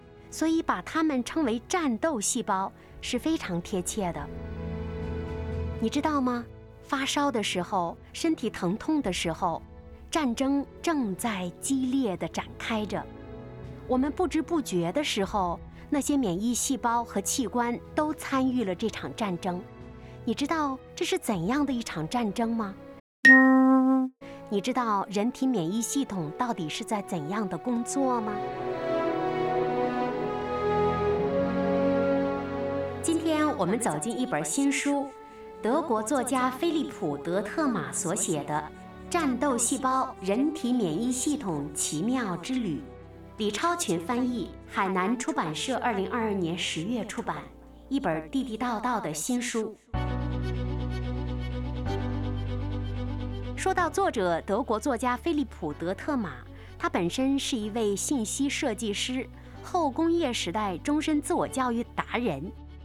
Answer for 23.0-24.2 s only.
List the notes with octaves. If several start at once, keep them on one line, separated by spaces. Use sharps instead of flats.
C4 A#6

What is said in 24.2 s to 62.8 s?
你知道人体免疫系统到底是在怎样的工作吗？今天我们走进一本新书，德国作家菲利普·德特玛所写的《战斗细胞：人体免疫系统奇妙之旅》，李超群翻译，海南出版社二零二二年十月出版，一本地地道道的新书。说到作者，德国作家菲利普·德特玛，他本身是一位信息设计师，后工业时代终身自我教育达人。